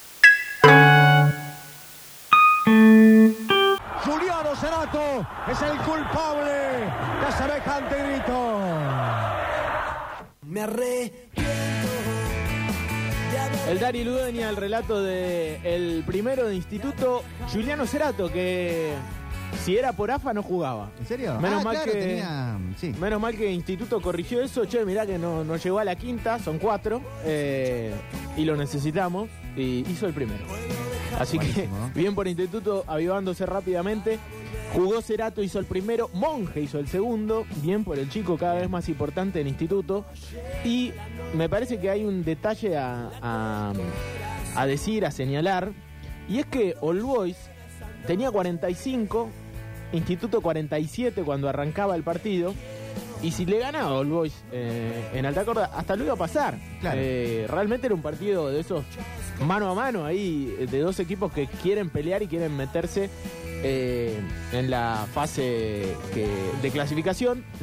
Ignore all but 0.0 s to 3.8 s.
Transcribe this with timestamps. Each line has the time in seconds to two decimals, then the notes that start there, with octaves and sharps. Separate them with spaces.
0.24 G#6 B6 E7
0.64 D3 C4 C#4 F#5 B5
2.33 D#6
2.67 A3
3.50 G4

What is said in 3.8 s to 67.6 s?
Juliano Cerato es el culpable de semejante grito. Me arrepiento El Dari Ludueña, el relato de el primero de instituto, Juliano Cerato, que si era por AFA no jugaba. ¿En serio? Menos Ah, mal claro, que tenía- sí. menos mal que Instituto corrigió eso. Che, mirá que no, no llegó a la quinta, son cuatro eh, y lo necesitamos y hizo el primero. Así Buenísimo. que bien por Instituto avivándose rápidamente. Jugó Cerato, hizo el primero, Monje hizo el segundo, bien por el chico cada vez más importante en Instituto. Y me parece que hay un detalle a, a- a decir, a señalar, y es que All Boys tenía 45, Instituto 47 cuando arrancaba el partido. Y si le ganaba All Boys eh, en alta corda, hasta lo iba a pasar. Claro. Eh, realmente era un partido de esos mano a mano ahí, de dos equipos que quieren pelear y quieren meterse eh, en la fase que- de clasificación.